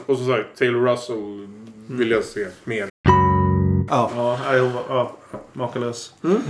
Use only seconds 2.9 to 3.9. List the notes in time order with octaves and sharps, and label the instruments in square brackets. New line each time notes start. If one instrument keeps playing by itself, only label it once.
[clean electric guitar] C#2 F#2 F#4 B5